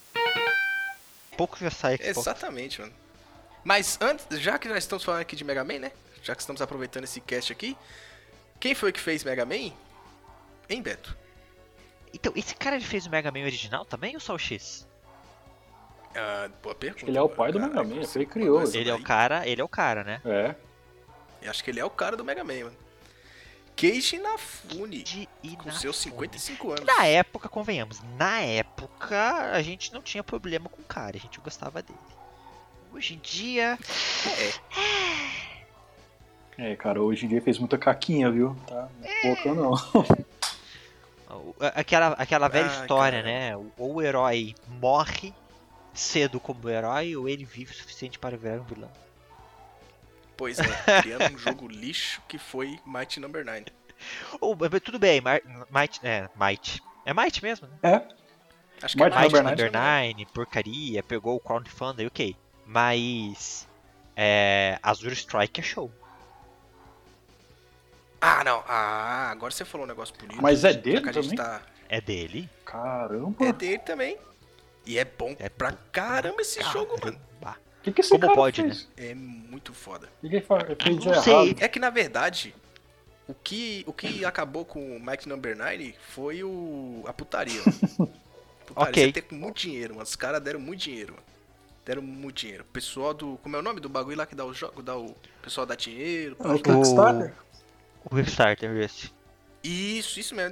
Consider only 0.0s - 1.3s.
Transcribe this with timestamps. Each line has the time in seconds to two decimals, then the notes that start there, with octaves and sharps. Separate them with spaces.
0.16 A#4
0.26 F#5
0.36 A#4
0.47 G5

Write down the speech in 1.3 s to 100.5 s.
Pouco já sai Xbox. Exatamente, mano. Mas antes, já que nós estamos falando aqui de Mega Man, né? Já que estamos aproveitando esse cast aqui, quem foi que fez Mega Man? Hein, Beto? Então, esse cara ele fez o Mega Man original também ou só o X? Ah, boa pergunta. Acho que ele é o pai do Mega Man, você ele criou. Ele é o cara, ele é o cara, né? É. Eu acho que ele é o cara do Mega Man, mano. Keiji Inafune, De com Inafune. seus 55 anos. Na época, convenhamos, na época a gente não tinha problema com o cara, a gente gostava dele. Hoje em dia, É, cara, hoje em dia fez muita caquinha, viu? Tá, não é pouca não. aquela, aquela velha Ai, história, caramba. né? O- Ou o herói morre cedo como herói, ou ele vive o suficiente para virar um vilão. Pois é, criando um jogo lixo que foi Mighty Number 9. Ou, mas tudo bem, Might, é, Might. É Might mesmo, né? É, Acho Mighty Might Number Number, Nine. 9, porcaria, pegou o crowdfunding, ok. Mas. É, Azure Strike é show. Ah, não. Ah, agora você falou um negócio bonito. Mas é dele que a gente também? tá... É dele? caramba. É dele também. E é bom É pra caramba esse jogo, mano. Que, que esse Como cara pode, fez? É muito foda. O que fez Não errado? sei. É que na verdade, o que, o que acabou com o Mike Number 9 foi o, a putaria. mano. Putaria, Ok. Você tem muito dinheiro, mano. Os caras deram muito dinheiro, mano. Deram muito dinheiro. O pessoal do. Como é o nome do bagulho lá que dá o jogo? Dá o, o pessoal dá dinheiro. O Kickstarter? O Kickstarter, esse. Isso, isso mesmo.